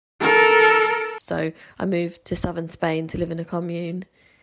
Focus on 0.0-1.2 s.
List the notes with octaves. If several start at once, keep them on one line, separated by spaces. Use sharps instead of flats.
A4 A#4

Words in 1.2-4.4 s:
So I moved to southern Spain to live in a commune